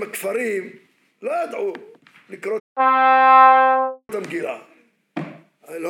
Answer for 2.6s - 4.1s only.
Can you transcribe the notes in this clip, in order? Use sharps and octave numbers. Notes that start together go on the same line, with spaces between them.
C4